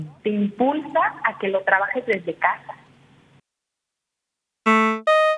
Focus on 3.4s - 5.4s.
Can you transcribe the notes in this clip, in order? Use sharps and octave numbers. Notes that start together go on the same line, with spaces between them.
A3
D#5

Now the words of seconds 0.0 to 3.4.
te impulsa a que lo trabajes desde casa.